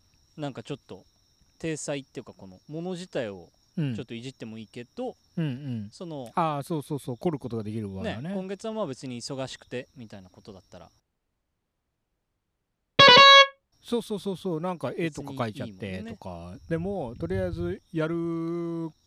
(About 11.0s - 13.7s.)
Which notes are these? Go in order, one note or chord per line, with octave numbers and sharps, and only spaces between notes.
C#5
B4
C#5